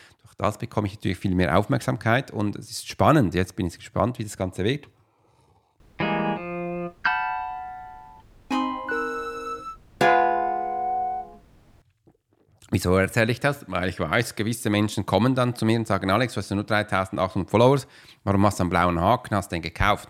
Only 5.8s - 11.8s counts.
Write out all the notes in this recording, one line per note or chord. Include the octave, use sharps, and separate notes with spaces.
E3 G3 G#3 A#3
F3
F#5 A5 B5 F6 G6
C4 D#4 G#5 B5 C6
A#4 E6 F#6
G#3 F4 B4 F#5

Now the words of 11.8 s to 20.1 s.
Wieso erzähle ich das? Weil ich weiß, gewisse Menschen kommen dann zu mir und sagen, Alex, du hast nur 3800 Followers, warum hast du einen blauen Haken, hast du den gekauft?